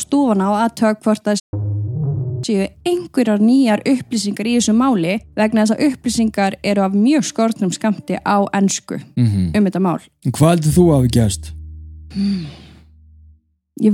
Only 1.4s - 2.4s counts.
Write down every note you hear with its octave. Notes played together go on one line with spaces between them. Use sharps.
G#2
B2
D#3
C#3
G#2
B2